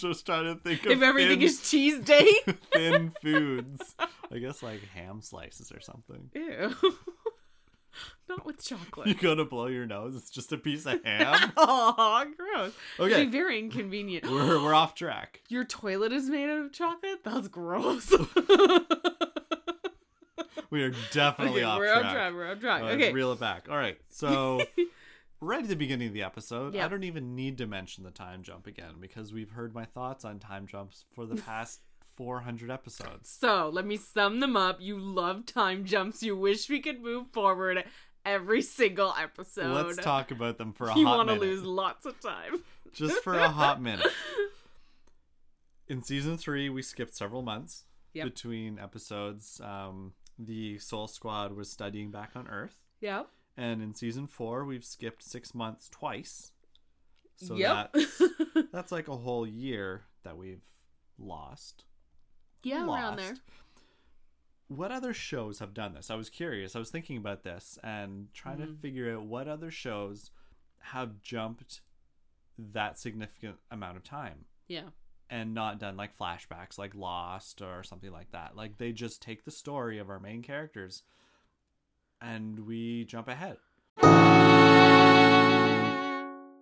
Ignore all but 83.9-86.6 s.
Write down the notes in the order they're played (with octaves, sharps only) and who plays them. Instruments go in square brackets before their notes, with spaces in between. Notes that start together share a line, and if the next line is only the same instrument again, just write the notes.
[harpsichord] A1 D2 D#5 [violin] C#4 F#4 [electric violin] A4 F#5